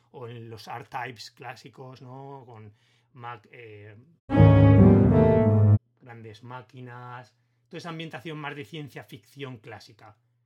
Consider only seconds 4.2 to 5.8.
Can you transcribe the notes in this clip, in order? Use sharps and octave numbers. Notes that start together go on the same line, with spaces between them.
D2 G#2 D#3 C#4
D#2 B2 F3 G3
D#2 A3 A#3
G#2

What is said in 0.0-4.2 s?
o en los art types clásicos, ¿no? Con eh,